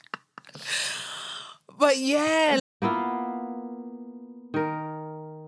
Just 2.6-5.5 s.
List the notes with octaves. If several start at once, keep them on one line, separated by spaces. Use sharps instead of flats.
A#3 B3 E4 F4
D#3 A#4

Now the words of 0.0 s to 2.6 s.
but yeah, mm.